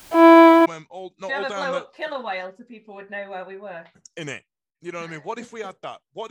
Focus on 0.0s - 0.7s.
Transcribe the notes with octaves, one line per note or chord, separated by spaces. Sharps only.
E4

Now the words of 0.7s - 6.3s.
Wem, all not all blow down up killer whale so people would know where we were. in it. You know what I mean? What if we had that? What